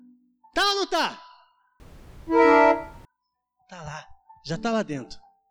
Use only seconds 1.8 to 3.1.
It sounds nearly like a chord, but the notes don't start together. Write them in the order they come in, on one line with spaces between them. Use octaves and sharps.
E4 A#4 E5 D4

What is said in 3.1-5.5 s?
Está lá. Já está lá dentro.